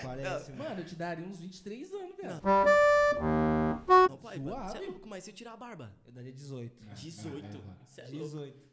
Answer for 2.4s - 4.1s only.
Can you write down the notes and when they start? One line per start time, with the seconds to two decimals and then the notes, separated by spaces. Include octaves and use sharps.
2.45 G3
2.65 D5
3.18 D#2
3.89 F#4